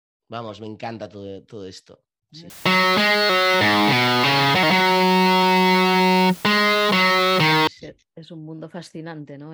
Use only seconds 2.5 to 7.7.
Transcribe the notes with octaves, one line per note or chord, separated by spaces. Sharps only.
F#3
G#3
F#3
G#2
C#3
B2
C#3
F#3
D#3
F#3
G#3
F#3
D#3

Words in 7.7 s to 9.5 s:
Es un mundo fascinante, ¿no?